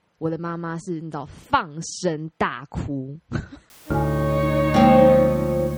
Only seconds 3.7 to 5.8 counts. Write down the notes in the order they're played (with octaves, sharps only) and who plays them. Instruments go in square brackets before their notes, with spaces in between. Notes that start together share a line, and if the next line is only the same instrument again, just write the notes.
[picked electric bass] D2 A2 [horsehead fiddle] D#4 C#5 [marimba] G#5 F6
[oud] F3 C4 [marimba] G#3 A#3 G5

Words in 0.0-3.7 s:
我的妈妈是你知道放声大哭。